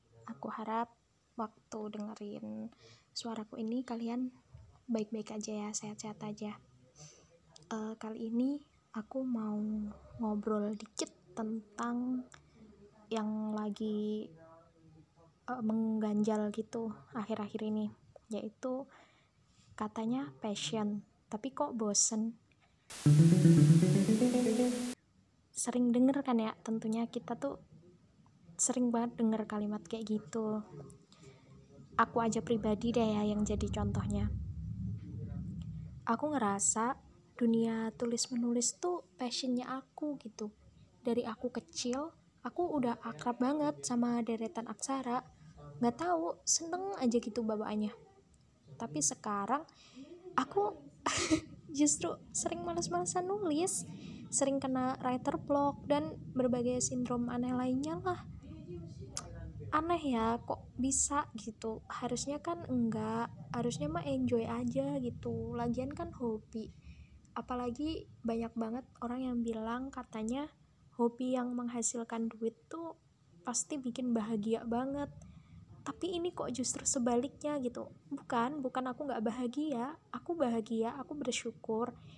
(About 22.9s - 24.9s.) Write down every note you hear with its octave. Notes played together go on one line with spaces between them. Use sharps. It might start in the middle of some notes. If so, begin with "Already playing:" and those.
D3
E3
F#3
E3
D3
E3
F#3
G3
A3
B3
B3
A3
B3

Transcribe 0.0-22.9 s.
Aku harap waktu dengerin suaraku ini kalian baik-baik aja ya, sehat-sehat aja. Uh, kali ini aku mau ngobrol dikit tentang yang lagi uh, mengganjal gitu akhir-akhir ini, yaitu katanya passion, tapi kok bosen?